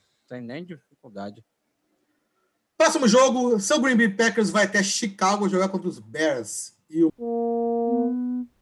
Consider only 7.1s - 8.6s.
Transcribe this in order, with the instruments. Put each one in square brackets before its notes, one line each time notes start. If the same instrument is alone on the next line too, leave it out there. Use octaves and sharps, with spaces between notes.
[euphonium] A#3
[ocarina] B3